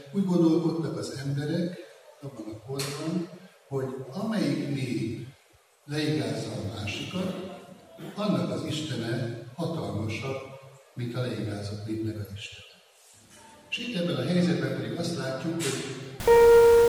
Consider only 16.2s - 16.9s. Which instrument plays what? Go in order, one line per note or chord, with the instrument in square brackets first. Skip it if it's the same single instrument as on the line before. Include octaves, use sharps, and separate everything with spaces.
[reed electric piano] A#4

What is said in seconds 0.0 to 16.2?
úgy gondolkodtak az emberek abban a korban, hogy amelyik nép leigázza a másikat, annak az Istene hatalmasabb, mint a leigázott népnek az Istene. És itt ebben a helyzetben pedig azt látjuk, hogy